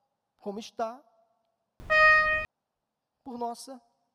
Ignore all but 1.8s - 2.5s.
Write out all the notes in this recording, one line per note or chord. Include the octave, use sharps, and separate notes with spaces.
D#5